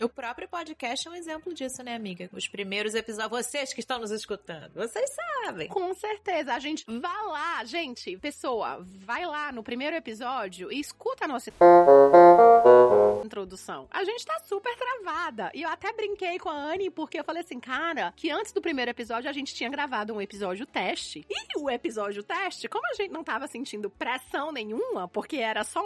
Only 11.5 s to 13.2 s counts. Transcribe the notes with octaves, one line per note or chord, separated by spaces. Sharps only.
F3
C#3
F3
A#3
B2
G#2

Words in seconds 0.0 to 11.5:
O próprio podcast é um exemplo disso, né, amiga? Os primeiros episódios, vocês que estão nos escutando, vocês sabem. Com certeza. A gente vai lá, gente, pessoa, vai lá no primeiro episódio e escuta a nossa